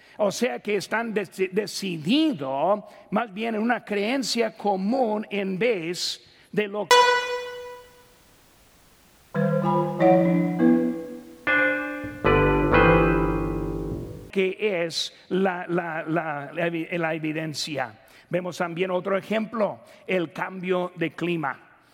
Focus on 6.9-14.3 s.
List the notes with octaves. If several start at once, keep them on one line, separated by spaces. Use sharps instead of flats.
B4 F#6
D#3 G3 B4 C5
D#3 F4 G#5 B5
F3 E4 C#5 D#5 F#5
D4
B3 E4 B4
D4 C5 G#5
G1 D3 B4 D5
G1 D#3 E3 B4 C5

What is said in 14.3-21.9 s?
que es la, la, evidencia. Vemos también otro ejemplo, el cambio de clima.